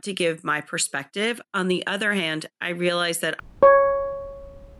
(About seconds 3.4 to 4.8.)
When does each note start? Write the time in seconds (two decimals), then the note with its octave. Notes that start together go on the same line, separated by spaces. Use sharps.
3.63 C#5